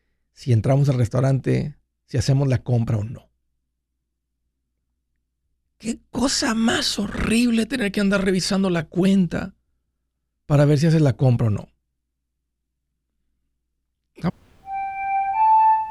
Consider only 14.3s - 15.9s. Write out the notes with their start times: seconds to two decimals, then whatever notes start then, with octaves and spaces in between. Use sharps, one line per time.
14.64 G5
15.32 A5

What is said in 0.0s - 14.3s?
si entramos al restaurante, si hacemos la compra o no. Qué cosa más horrible tener que andar revisando la cuenta para ver si haces la compra o no. Estaba